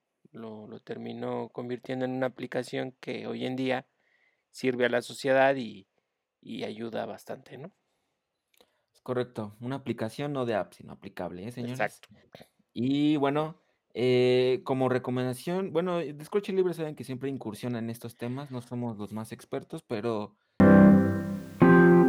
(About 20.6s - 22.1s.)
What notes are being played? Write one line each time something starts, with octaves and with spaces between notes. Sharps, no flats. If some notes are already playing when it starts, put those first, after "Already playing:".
Already playing: G2 E3 G3 C4
F3 C4 G4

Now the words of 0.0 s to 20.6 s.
lo, lo, terminó convirtiendo en una aplicación que hoy en día sirve a la sociedad y, y ayuda bastante, ¿no? Es correcto, una aplicación no de app, sino aplicable, ¿eh, señores? Exacto. Y bueno, eh, como recomendación, bueno, Descorche Libre saben que siempre incursiona en estos temas, no somos los más expertos, pero